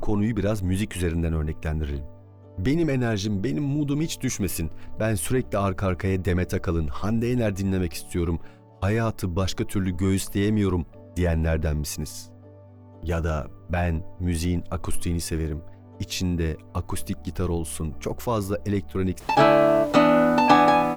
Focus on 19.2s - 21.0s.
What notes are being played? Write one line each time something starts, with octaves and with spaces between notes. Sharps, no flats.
A5
D3 A3 E4 G#5
E3 B3 D4
A5
E3 B3 D4 G#5
G#5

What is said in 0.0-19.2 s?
konuyu biraz müzik üzerinden örneklendirelim. Benim enerjim, benim moodum hiç düşmesin. Ben sürekli arka arkaya Demet Akalın, Hande Yener dinlemek istiyorum. Hayatı başka türlü göğüsleyemiyorum diyenlerden misiniz? Ya da ben müziğin akustiğini severim. İçinde akustik gitar olsun, çok fazla elektronik